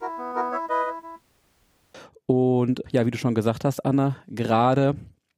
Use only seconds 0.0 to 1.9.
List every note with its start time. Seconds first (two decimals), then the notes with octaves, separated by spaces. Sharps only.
0.02 E4 F#4 A#4
0.18 B3
0.35 E4 F#4 A#4
0.52 E4 C#5 E5
0.69 E4 B4 D#5
0.86 E4
1.03 E4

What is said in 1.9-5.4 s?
Und ja, wie du schon gesagt hast, Anna, gerade